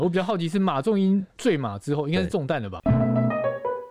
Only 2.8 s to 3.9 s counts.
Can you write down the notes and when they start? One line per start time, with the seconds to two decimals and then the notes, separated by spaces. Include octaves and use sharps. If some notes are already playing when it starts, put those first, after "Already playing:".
2.86 B2 A3 C#4 E5
3.00 E5
3.16 E5
3.30 D#5
3.44 C#5
3.65 B4